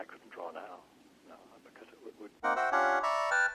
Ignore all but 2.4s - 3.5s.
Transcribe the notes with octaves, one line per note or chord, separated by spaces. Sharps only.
A#3 C4 D#4 A#4 F#5
F#4 C5 E5 F#5 G5
C#4 D4 F4 G4 C#5 F#5
D5 E5 A#5 B5 C#6
B4 G5 A5 F6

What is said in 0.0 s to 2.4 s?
couldn't draw now. No, because it would would